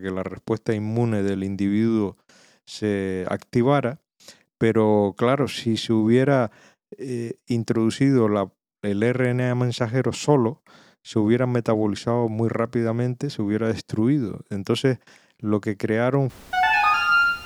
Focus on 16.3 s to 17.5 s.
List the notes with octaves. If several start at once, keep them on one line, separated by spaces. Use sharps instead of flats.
F#5
A5
G#5
D#6
F6